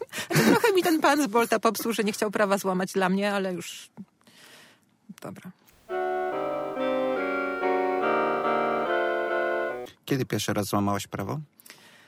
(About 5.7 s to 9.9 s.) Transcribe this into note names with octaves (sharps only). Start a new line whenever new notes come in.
A3 D4 F#4
D3 G3 C4 D#4 G4
D3 G3 C4 D#4 G4
G3 A#3 C#4 F#4 A#4
G3 A#3 C#4 F#4 A#4
D3 F3 A#3 D#4 G4
D3 F3 A#3 D#4 G4
A3 D4 F4 A4 C5
A3 D4 F4 A4 C5
B2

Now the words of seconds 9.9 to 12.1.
Kiedy pierwszy raz złamałaś prawo?